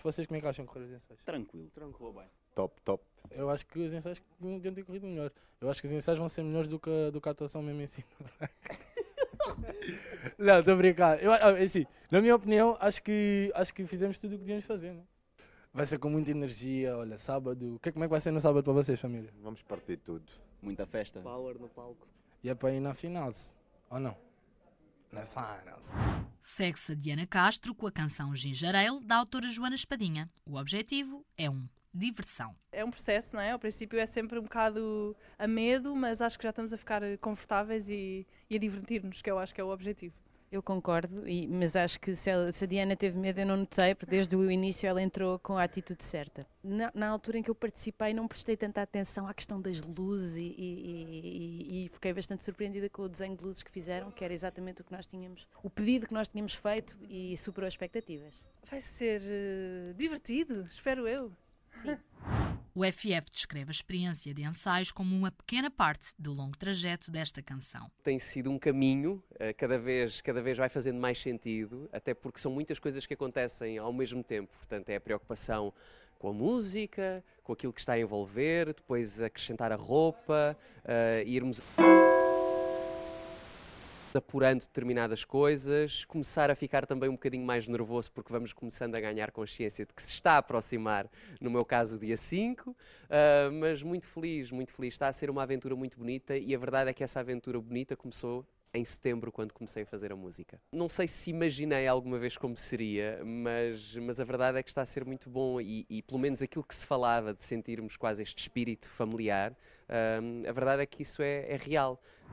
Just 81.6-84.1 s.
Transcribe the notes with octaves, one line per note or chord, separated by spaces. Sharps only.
E4 F#4 C5